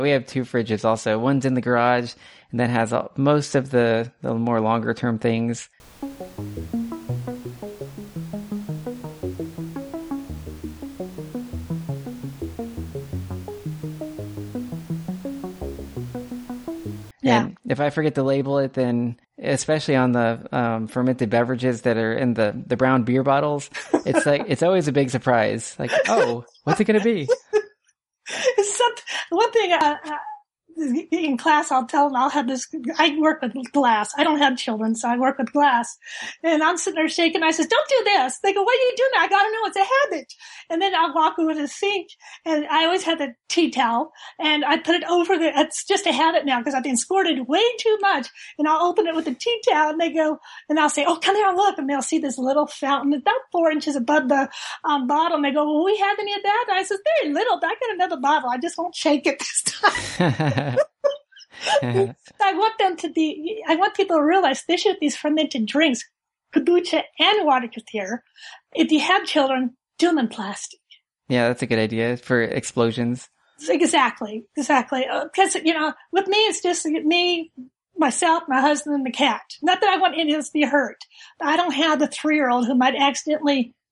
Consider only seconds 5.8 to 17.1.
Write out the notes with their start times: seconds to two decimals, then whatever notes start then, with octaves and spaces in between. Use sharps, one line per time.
6.03 C#4
6.20 F#3
6.38 G#2
6.57 E2
6.73 A#3
6.92 E4
7.09 B2
7.27 B3
7.45 B2
7.62 G#3
7.81 C#3
7.98 G#3
8.16 E3
8.33 G#3
8.52 G#3
8.69 D#3
8.86 B3
9.04 D#3
9.23 F#2
9.40 E3
9.58 E3
9.76 C#4
9.94 E4
10.11 C#4
10.29 D#2
10.46 D#2
10.64 D#2
10.82 C#4
11.00 F#3
11.18 D#3
11.35 B3
11.53 E2
11.70 E3
11.89 C#3
12.06 B3
12.23 C#3
12.42 E2
12.59 A#3
12.77 E2
12.95 C#3
13.13 F#2
13.31 F#2
13.48 G#4
13.66 D#3
13.83 D#3
14.01 D#4
14.19 G#2
14.37 G#2
14.55 B3
14.72 E3
14.90 E3
15.08 F#3
15.25 C#4
15.44 F#3
15.61 C#2
15.79 C#2
15.97 B2
16.15 B3
16.31 B3
16.50 B3
16.68 E4
16.85 G#2